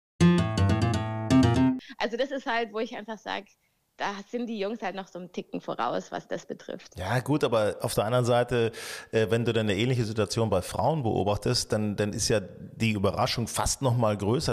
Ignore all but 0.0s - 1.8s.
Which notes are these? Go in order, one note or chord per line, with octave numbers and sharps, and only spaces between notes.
F3
A2
G2
A2
A#2
A2
C3
A#2
C3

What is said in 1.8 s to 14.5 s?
Also das ist halt, wo ich einfach sage, da sind die Jungs halt noch so einen Ticken voraus, was das betrifft. Ja, gut, aber auf der anderen Seite, äh, wenn du dann eine ähnliche Situation bei Frauen beobachtest, dann, dann ist ja die Überraschung fast noch mal größer.